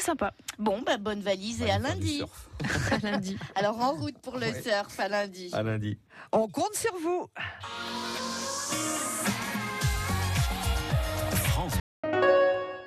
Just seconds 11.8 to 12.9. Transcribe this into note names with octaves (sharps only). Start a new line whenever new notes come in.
D#4
F#4
C#5